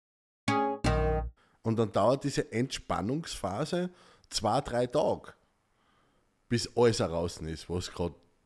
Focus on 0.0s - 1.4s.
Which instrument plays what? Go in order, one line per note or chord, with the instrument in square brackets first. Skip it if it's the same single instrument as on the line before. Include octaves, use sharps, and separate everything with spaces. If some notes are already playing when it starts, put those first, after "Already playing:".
[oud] C#4 G#4
[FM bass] A#1 [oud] F#2 D#3